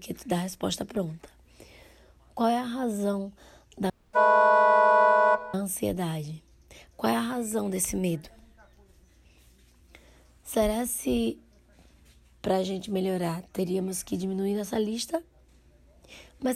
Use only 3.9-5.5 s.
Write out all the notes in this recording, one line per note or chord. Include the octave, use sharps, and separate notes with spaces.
G#3 A3 B4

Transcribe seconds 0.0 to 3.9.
que dar a resposta pronta. Qual é a razão da